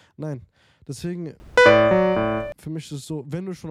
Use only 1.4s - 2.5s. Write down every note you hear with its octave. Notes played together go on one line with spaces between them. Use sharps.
B4
A2 D5
F#3
A2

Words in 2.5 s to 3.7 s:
für mich ist es so, wenn du schon